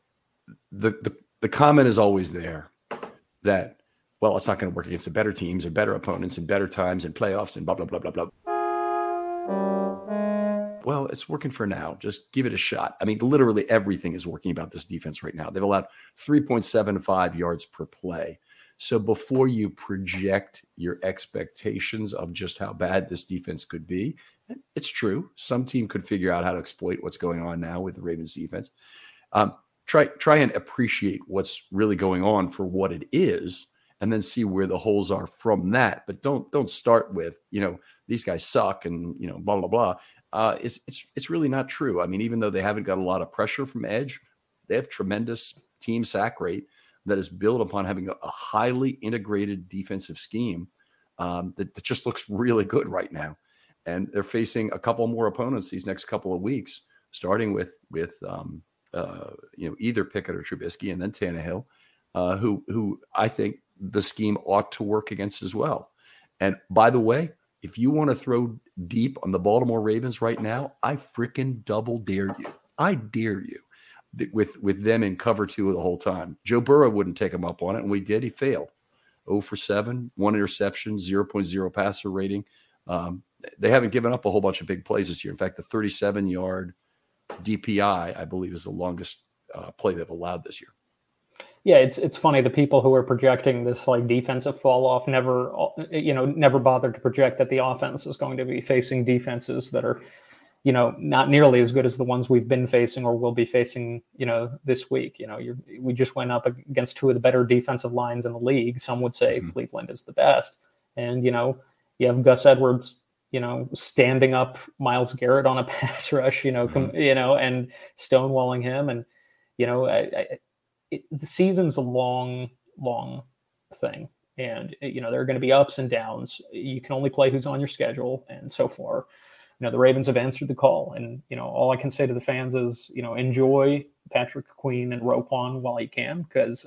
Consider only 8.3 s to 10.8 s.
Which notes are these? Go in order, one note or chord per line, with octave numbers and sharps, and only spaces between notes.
F4 G#4
F#2 G3
G#3 A3